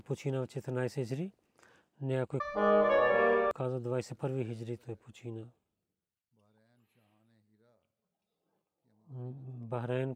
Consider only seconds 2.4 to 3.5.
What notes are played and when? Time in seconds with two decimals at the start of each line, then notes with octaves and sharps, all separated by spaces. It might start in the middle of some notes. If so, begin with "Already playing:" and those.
Already playing: D5
2.55 D#3 G#3
2.83 B2 D5
2.90 C#5
2.97 D5
3.09 G3 A#3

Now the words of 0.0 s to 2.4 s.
е починал 14 хиджри. Някой